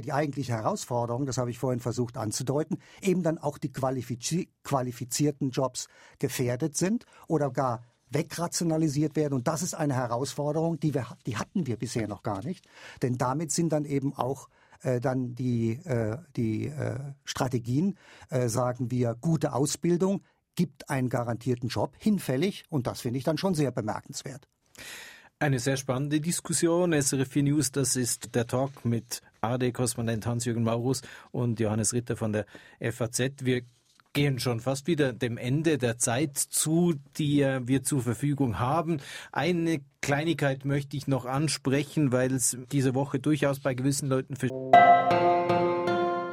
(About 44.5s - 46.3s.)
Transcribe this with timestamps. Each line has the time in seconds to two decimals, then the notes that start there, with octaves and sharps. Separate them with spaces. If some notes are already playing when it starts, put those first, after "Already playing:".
Already playing: C3
44.73 C4 F5
45.11 F3
45.49 F3
45.87 F4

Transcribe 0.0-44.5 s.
die eigentliche Herausforderung, das habe ich vorhin versucht anzudeuten, eben dann auch die qualifizierten Jobs gefährdet sind oder gar wegrationalisiert werden. Und das ist eine Herausforderung, die wir, die hatten wir bisher noch gar nicht. Denn damit sind dann eben auch äh, dann die, äh, die äh, Strategien, äh, sagen wir, gute Ausbildung, gibt einen garantierten Job hinfällig und das finde ich dann schon sehr bemerkenswert. Eine sehr spannende Diskussion. SRF 4 News, das ist der Talk mit ARD-Korrespondent Hans-Jürgen Maurus und Johannes Ritter von der FAZ. Wir gehen schon fast wieder dem Ende der Zeit zu, die wir zur Verfügung haben. Eine Kleinigkeit möchte ich noch ansprechen, weil es diese Woche durchaus bei gewissen Leuten für